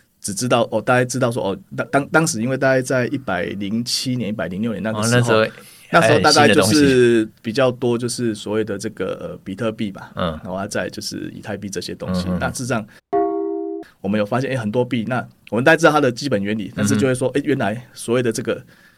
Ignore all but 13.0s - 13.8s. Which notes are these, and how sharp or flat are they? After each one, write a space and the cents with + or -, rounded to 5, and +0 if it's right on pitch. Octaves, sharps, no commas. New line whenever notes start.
E4 +0 G4 +25 F5 +5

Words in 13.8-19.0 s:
我们有发现，哎、欸，很多币，那我们大家知道它的基本原理，但是就会说，哎、欸，原来所谓的这个